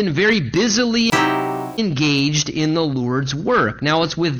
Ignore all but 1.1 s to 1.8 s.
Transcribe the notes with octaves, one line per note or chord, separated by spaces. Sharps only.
C3 F#3 C4 D#4 E4 G4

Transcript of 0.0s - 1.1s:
been very busily